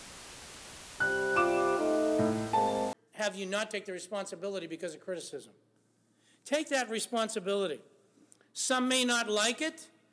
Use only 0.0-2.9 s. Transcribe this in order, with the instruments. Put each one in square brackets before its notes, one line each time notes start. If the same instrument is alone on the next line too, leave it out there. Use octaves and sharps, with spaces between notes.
[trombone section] C3 G3 [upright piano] F#6
[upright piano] F4 D6 E7
[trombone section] A3 D#4
[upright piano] A2
[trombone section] G#3 A#3 C4 [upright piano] A5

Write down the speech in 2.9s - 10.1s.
have you not take the responsibility because of criticism. Take that responsibility. Some may not like it.